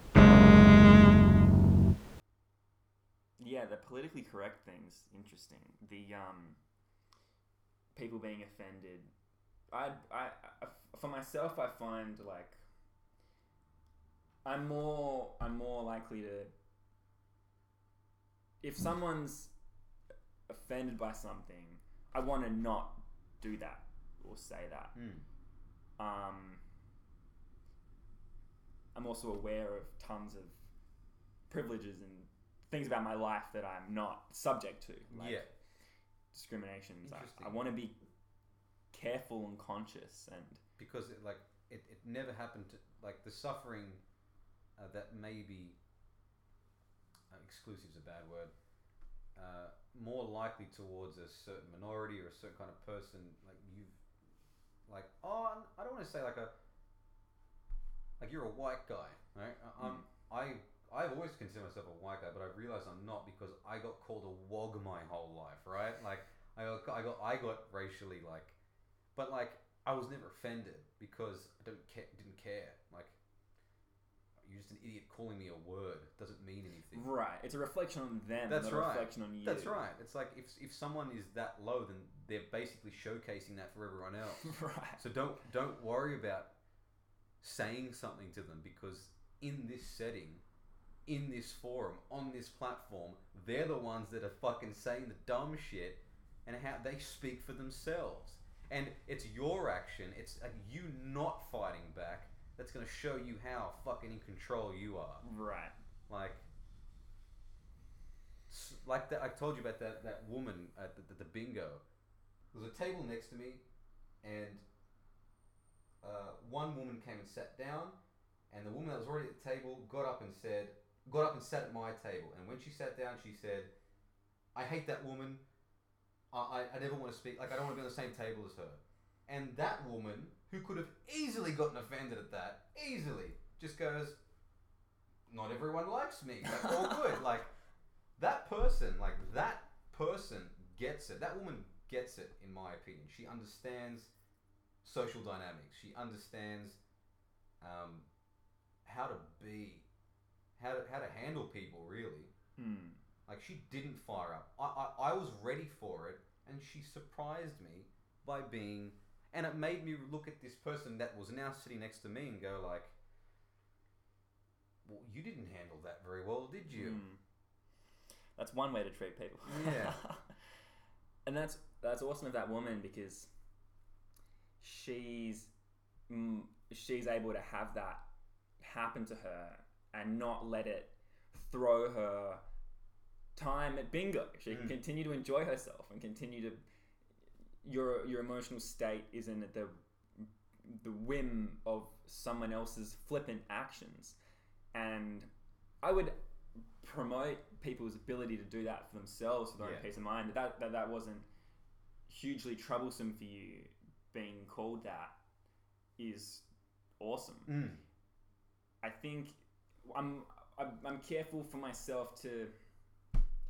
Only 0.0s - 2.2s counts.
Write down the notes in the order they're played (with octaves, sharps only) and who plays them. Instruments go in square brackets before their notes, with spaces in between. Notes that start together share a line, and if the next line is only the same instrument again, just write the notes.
[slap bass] F#1 D#2 C3 [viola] G#3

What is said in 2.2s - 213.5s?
yeah, the politically correct things, interesting. The, um, people being offended. I, I, I, for myself, I find like I'm more, I'm more likely to. If someone's offended by something, I want to not do that or say that. mm. Um, I'm also aware of tons of privileges and things about my life that I'm not subject to. Like yeah discriminations. I, I want to be careful and conscious and because it, like it, it never happened to like the suffering uh, that maybe uh, exclusive is a bad word uh, more likely towards a certain minority or a certain kind of person. Like you've, like oh, I don't want to say like a, like you're a white guy, right? I- I'm, I I've always considered myself a white guy, but I realize I'm not because I got called a wog my whole life, right? Like I got I got I got racially like, but like I was never offended because I don't care, didn't care. Like you're just an idiot calling me a word doesn't mean anything. Right. It's a reflection on them. That's not a right. reflection on you. That's right. It's like if if someone is that low, then they're basically showcasing that for everyone else. right. So don't don't worry about saying something to them because in this setting, in this forum, on this platform, they're the ones that are fucking saying the dumb shit and how they speak for themselves. And it's your action, it's like you not fighting back that's gonna show you how fucking in control you are. Right. Like, like that. I told you about that that woman at the, the, the bingo. There was a table next to me, and uh, one woman came and sat down, and the woman that was already at the table got up and said, got up and sat at my table. And when she sat down, she said, "I hate that woman. I, I, I never want to speak. Like I don't want to be on the same table as her." And that woman, who could have easily gotten offended at that, easily, just goes, not everyone likes me. Like, all good. Like that person, like that person gets it. That woman gets it, in my opinion. She understands social dynamics. She understands um, how to be, how to how to handle people. Really, Hmm. like she didn't fire up. I, I I was ready for it, and she surprised me by being. And it made me look at this person that was now sitting next to me and go like, "Well, you didn't handle that very well, did you?" Hmm. That's one way to treat people. Yeah. and that's that's awesome of that woman because she's mm, she's able to have that happen to her and not let it throw her time at bingo. She can Mm. continue to enjoy herself and continue to your your emotional state isn't at the the whim of someone else's flippant actions. And I would promote people's ability to do that for themselves for their Yeah. own peace of mind. That, that that wasn't hugely troublesome for you being called that is awesome. Mm. I think I'm I'm I'm careful for myself to